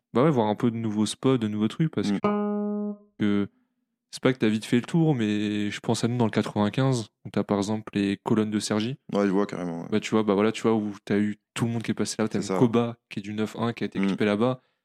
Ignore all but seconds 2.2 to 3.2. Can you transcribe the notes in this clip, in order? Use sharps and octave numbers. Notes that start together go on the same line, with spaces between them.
G#3